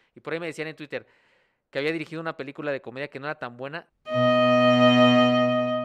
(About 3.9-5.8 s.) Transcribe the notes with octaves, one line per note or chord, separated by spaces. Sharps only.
B2 D#5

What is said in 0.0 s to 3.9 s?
Y por ahí me decían en Twitter que había dirigido una película de comedia que no era tan buena.